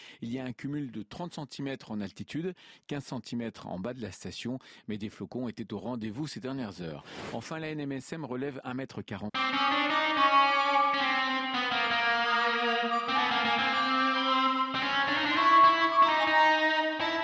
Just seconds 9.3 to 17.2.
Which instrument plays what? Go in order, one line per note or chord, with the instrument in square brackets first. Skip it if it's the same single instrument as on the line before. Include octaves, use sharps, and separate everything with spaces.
[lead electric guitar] C4 [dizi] D6
[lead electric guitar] C#4 [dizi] D6
[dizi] D#6
[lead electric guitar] D4
[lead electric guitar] D#4 [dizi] D6
[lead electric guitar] C#4 [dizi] C#6
[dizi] D6
[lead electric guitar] C#4
C4
[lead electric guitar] B3 [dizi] D#6
[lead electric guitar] A#3
[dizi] D6
[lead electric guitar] A#3
[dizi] D6
D#6
D6
D#6
D6
[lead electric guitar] C4
[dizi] G#5
[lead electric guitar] B3 [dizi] A5
[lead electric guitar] A#3
[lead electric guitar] A#3 [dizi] G#5
[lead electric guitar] C4
[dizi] D6
B5
C6
[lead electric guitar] C4
C#4
D4
D#4
D4
[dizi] C6
[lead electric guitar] E4 [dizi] C#6
[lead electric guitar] E4
[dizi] C#6
D6
[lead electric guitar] E4 [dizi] A#5
[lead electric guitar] D#4
[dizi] G#5
[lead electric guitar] D#4 [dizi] A#5
[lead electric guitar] E4 [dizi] A5